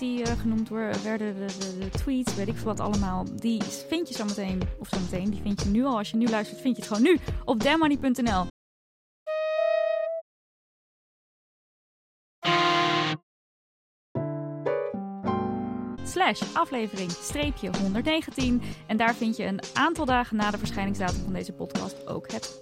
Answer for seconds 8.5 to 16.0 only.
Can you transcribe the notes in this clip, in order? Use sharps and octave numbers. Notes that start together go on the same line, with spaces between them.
D#5
E5
D#3 F3 F4
D3 E4
G#4 A#4 B4 C#5 D5
G3
B1 G2 B2 A3 G5 C6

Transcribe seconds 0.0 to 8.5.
die eh, genoemd worden, werden, de, de, de tweets, weet ik veel wat allemaal. Die vind je zo meteen, of zo meteen, die vind je nu al. Als je nu luistert, vind je het gewoon nu op demoney.nl